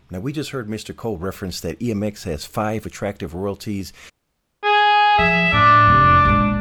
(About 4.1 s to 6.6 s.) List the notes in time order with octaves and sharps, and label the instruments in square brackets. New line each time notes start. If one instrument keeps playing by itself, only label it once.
[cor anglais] G#4
[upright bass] F3 [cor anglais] E5
[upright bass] A2 [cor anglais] D4
[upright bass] F1 F2
A#1 G#3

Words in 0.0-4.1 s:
Now, we just heard Mr. Cole reference that EMX has five attractive royalties